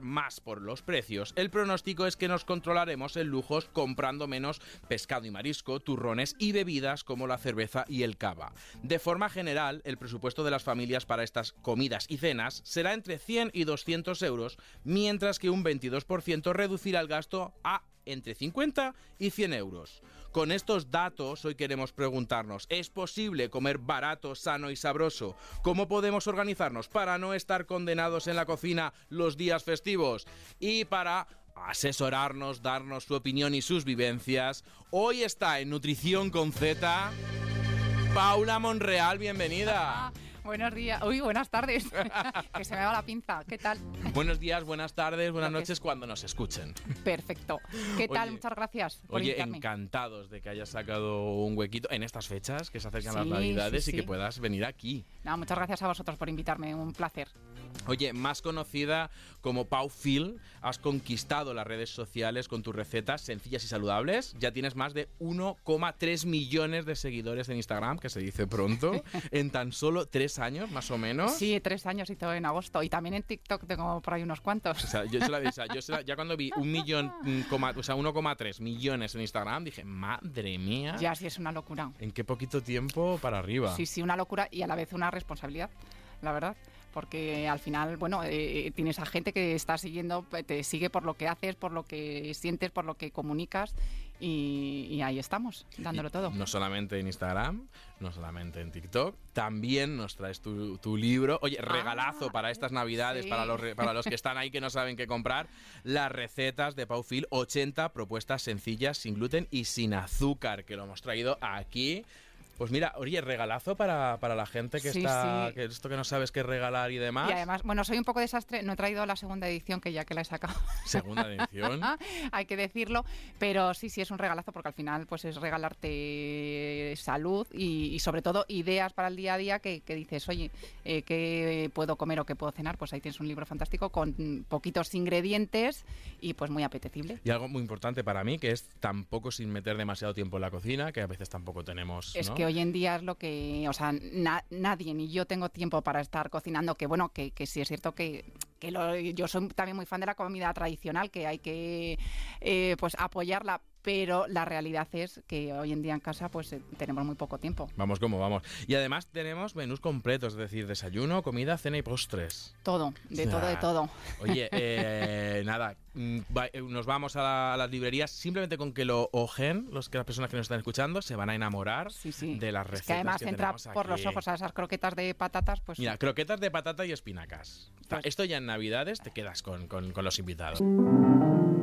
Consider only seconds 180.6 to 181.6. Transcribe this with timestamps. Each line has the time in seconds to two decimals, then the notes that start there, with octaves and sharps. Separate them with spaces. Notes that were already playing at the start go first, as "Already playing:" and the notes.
Already playing: G3
180.78 B3
180.86 C3
180.94 D3
181.03 C3
181.10 D3
181.21 D#3
181.32 F3